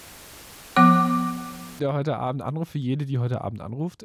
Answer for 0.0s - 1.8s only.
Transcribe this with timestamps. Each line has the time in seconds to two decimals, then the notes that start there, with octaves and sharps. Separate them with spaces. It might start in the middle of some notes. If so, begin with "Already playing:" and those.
0.76 F3 B3 D6